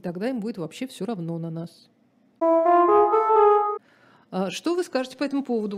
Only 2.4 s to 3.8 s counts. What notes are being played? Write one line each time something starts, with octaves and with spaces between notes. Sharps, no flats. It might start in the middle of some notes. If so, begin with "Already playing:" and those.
E4
F4
G#4
A4
G#4